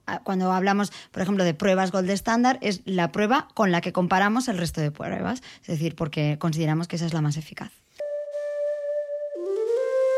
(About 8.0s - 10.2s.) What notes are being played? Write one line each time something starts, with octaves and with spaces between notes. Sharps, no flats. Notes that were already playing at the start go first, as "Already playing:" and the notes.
Already playing: D5
D5
F4
G4
A4
A#4
C5